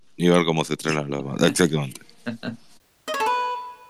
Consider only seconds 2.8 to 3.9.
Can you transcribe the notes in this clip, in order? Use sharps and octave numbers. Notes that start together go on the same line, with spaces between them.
D#5
C#5
A4
B4